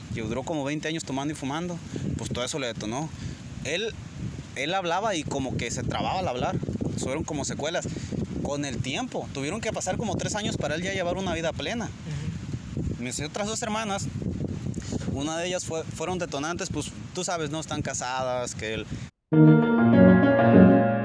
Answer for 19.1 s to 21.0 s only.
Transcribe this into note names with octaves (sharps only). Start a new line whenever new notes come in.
D#3 A#3
A#3
A#3
A#2
F#2 C#4
C#4
C#4
A#2
F#2 G#3
C#4